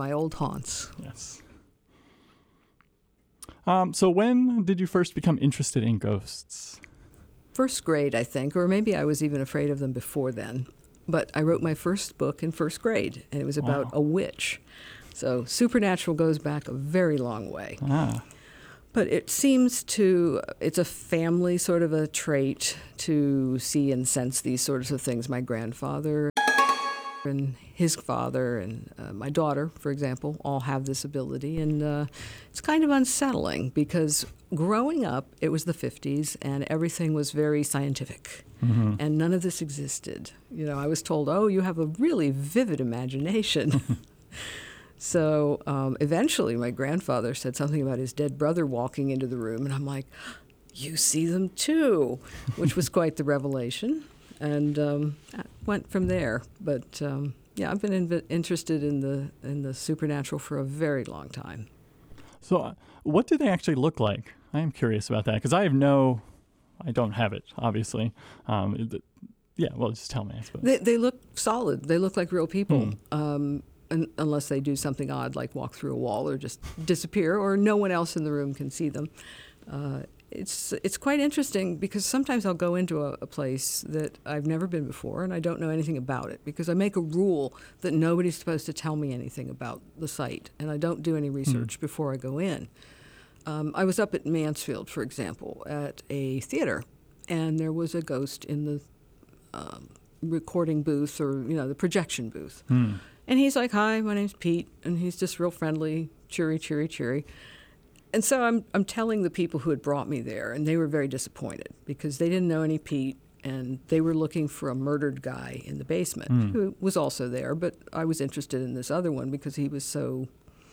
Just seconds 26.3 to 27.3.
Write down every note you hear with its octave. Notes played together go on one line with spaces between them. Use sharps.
G#5
G#5
C#5
C#6